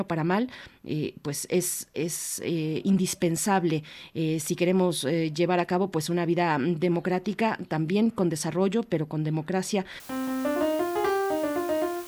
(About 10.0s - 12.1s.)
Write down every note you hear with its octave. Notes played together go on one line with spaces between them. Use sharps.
C4
C4
D4
F4
D#4
F4
G#4
G4
D#4
D4
F4
D#4
F4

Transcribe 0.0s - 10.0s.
o para mal, eh, pues es, es indispensable si queremos llevar a cabo pues una vida democrática también con desarrollo, pero con democracia